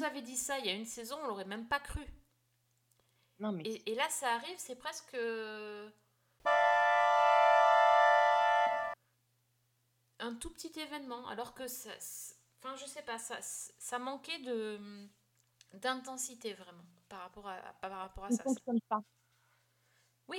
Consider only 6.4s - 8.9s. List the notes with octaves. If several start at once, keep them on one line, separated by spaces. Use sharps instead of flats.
D5 E5 F5 A5 B5 D6